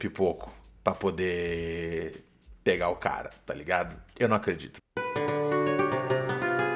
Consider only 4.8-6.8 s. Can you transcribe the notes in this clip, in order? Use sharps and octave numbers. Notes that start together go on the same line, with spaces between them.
B4
D3
D3
F#4
C#5
G4
C3
C3
B3
F4
G#4